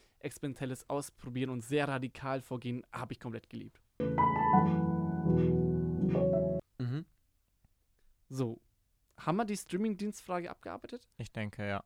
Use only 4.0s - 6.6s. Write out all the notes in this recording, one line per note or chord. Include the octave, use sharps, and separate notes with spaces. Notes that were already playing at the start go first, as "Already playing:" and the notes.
Already playing: E2 C#3 A3 B4
B5
A5
F#2 E3 A3 F#5
E2 B2 F#3
E2 C#3 F#3
C#5
E5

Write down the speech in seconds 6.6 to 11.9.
Mhm. So, haben wir die Streaming-Dienstfrage abgearbeitet? ich denke, ja.